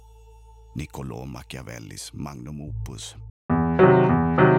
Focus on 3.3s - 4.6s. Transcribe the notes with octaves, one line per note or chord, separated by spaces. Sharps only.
E2
C3 D#3 F#3
E2
C3 D#3 F#3